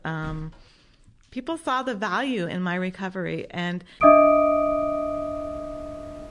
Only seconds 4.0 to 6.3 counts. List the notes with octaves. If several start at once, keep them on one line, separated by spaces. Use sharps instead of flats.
D4 D#5 E5 D6 D#6 D7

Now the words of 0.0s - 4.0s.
Um, people saw the value in my recovery, and